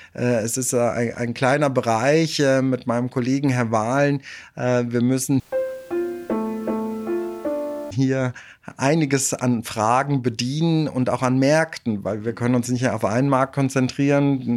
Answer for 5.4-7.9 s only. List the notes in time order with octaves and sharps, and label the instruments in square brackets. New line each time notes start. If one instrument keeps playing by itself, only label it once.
[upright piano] C5
F4
A3
A3
F4
D4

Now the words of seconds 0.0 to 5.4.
äh, es ist äh, ein, ein, kleiner Bereich äh, mit meinem Kollegen Herr Wahlen. Äh, wir müssen